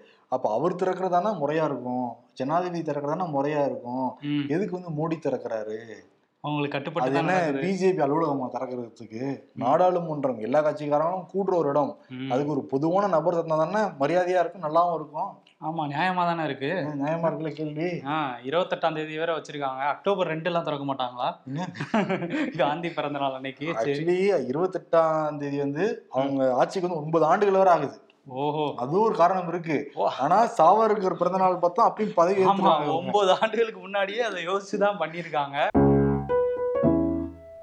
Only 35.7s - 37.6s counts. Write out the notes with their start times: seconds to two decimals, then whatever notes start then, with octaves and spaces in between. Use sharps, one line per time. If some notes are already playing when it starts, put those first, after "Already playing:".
35.75 C#2 C#3 G#3 C#4
36.29 B4
36.57 B4
36.75 C#5
36.83 E2 E3 C#4 E4 E5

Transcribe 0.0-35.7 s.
அப்ப அவர் திறக்கிறதானா முறையா இருக்கும். ஜனாதிபதி திறக்கிறதானா முறையா இருக்கும். எதுக்கு வந்து மோடி திறக்கிறாரு? அவங்களுக்கு கட்டுப்பட்டு என்ன. பிஜேபி அலுவலகமா திறக்கிறதுக்கு நாடாளுமன்றம் எல்லா கட்சிக்காரங்களும் கூடுற ஒரு இடம். அதுக்கு ஒரு பொதுவான நபர் திறந்தா தானே மரியாதையா இருக்கும் நல்லாவும் இருக்கும். ஆமா நியாயமா தானே இருக்கு. நியாயமா இருக்குல்ல கேள்வி? ஆஹ் இருபத்தெட்டாம் தேதி வேற வச்சிருக்காங்க. அக்டோபர் ரெண்டு எல்லாம் திறக்க மாட்டாங்களா? காந்தி பிறந்த நாள் அன்னைக்கு இருபத்தெட்டாம் தேதி வந்து அவங்க ஆட்சிக்கு வந்து ஒன்பது ஆண்டுகள் வரை ஆகுது. ஓஹோ. அதுவும் ஒரு காரணம் இருக்கு. ஆனா சாவர்கர் பிறந்த நாள் பார்த்தா அப்பயும் பதவி. ஒன்பது ஆண்டுகளுக்கு முன்னாடியே அதை யோசிச்சுதான் பண்ணியிருக்காங்க.